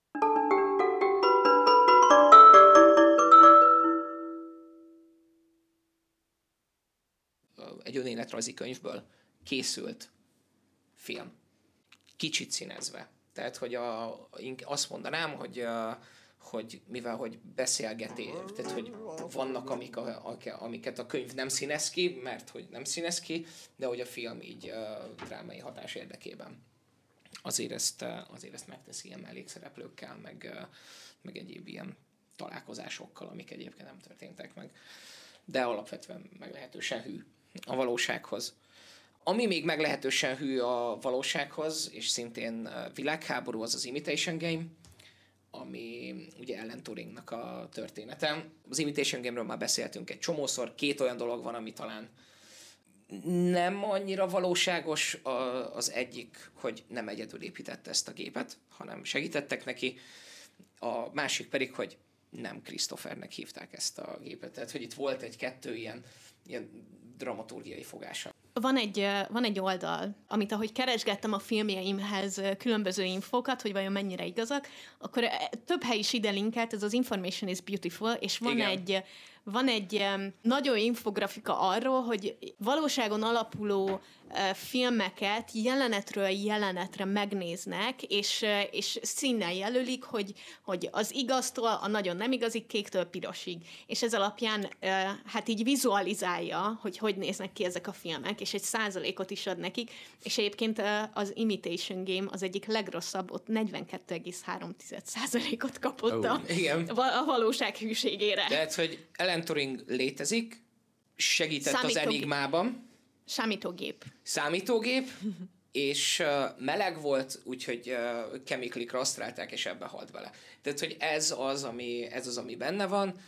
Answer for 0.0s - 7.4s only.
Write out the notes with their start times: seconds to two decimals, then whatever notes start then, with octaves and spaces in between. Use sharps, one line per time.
0.15 D4
0.22 A4 A5
0.36 D4
0.51 G4 G5
0.58 D4
0.79 F#4 A4 F#5
1.01 F#4 G4 G5
1.23 F#4 B4 B5
1.45 D4 B4 B5
1.66 A4 B4 B5
1.88 F#4 B4 B5
2.03 C6
2.10 D4 D5 D6
2.32 A4 E5 E6
2.54 G4 D5 D6
2.75 E4 D5 D6
2.97 E4 D5 D6
3.18 B4 D6
3.31 E6
3.40 E4 D5 D6
3.62 B4
3.84 E4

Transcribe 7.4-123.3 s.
egy önéletrajzi könyvből készült film kicsit színezve. Tehát, hogy a, azt mondanám, hogy hogy mivel hogy beszélgetés, tehát hogy vannak amik a, amiket a könyv nem színez ki, mert hogy nem színez ki, de hogy a film így uh, drámai hatás érdekében azért ezt, azért ezt megteszi ilyen mellékszereplőkkel, meg, meg egyéb ilyen találkozásokkal, amik egyébként nem történtek meg. De alapvetően meglehetősen hű a valósághoz. Ami még meglehetősen hű a valósághoz, és szintén világháború, az az Imitation Game, ami ugye Ellen Turingnak a története. Az Imitation Game-ről már beszéltünk egy csomószor, két olyan dolog van, ami talán nem annyira valóságos az egyik, hogy nem egyedül építette ezt a gépet, hanem segítettek neki. A másik pedig, hogy nem Christophernek hívták ezt a gépet. Tehát, hogy itt volt egy-kettő ilyen, ilyen dramaturgiai fogása. Van egy, van egy oldal, amit ahogy keresgettem a filmjeimhez különböző infokat, hogy vajon mennyire igazak, akkor több hely is ide linkelt, ez az Information is Beautiful, és van Igen. egy van egy nagyon infografika arról, hogy valóságon alapuló filmeket jelenetről jelenetre megnéznek, és, és színnel jelölik, hogy, hogy az igaztól a nagyon nem igazi kéktől pirosig. És ez alapján hát így vizualizálja, hogy hogy néznek ki ezek a filmek, és egy százalékot is ad nekik, és egyébként az Imitation Game az egyik legrosszabb, ott 42,3 százalékot kapott oh, a, igen. a valóság hűségére. Tehát, hogy Alan Turing létezik, segített Számítógép. az Enigmában. Számítógép. Számítógép, és uh, meleg volt, úgyhogy uh, chemically krasztrálták, és ebbe halt bele. Tehát, hogy ez az, ami, ez az, ami benne van.